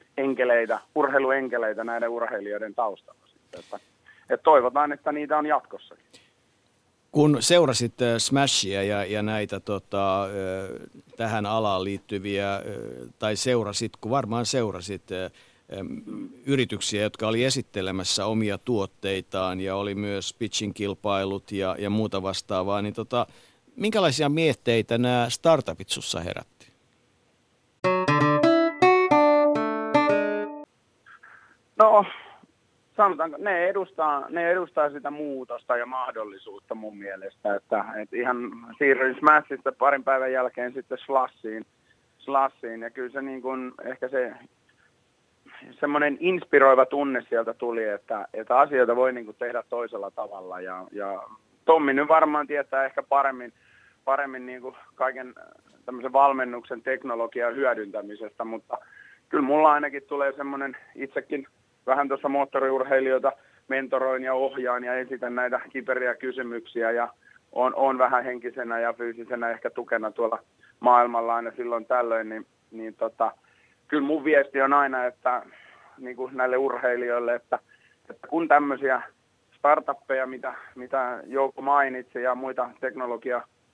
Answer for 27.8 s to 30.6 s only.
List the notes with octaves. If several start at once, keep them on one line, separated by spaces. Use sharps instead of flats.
F#3
D3
D3
E4
F#4
D4
A3
D4
G#3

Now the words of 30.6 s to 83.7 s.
No, sanotaanko, ne edustaa, ne edustaa sitä muutosta ja mahdollisuutta mun mielestä, että, että ihan siirryin Smashista parin päivän jälkeen sitten Slashiin, Slashiin ja kyllä se niin kuin, ehkä se semmoinen inspiroiva tunne sieltä tuli, että, että asioita voi niin kuin tehdä toisella tavalla. Ja, ja Tommi nyt varmaan tietää ehkä paremmin, paremmin niin kuin kaiken tämmöisen valmennuksen teknologian hyödyntämisestä, mutta kyllä mulla ainakin tulee semmoinen itsekin vähän tuossa moottoriurheilijoita mentoroin ja ohjaan ja esitän näitä kiperiä kysymyksiä ja on, on vähän henkisenä ja fyysisenä ehkä tukena tuolla maailmalla aina silloin tällöin, niin, niin tota, kyllä mun viesti on aina, että niin kuin näille urheilijoille, että, että kun tämmöisiä startuppeja, mitä, mitä Jouko mainitsi ja muita teknologia